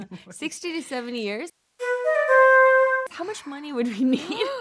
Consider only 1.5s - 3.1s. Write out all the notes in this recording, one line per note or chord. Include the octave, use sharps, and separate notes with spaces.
B4
D#5
D5
C5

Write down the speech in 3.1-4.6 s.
How much money would we need?